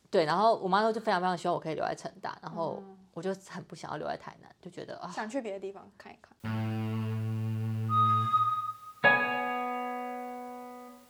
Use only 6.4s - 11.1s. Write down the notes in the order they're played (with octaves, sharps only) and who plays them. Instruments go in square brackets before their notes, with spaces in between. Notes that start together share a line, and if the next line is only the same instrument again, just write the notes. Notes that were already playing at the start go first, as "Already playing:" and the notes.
[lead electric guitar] A2
[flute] D#6
[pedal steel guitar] B3 C#5 G#5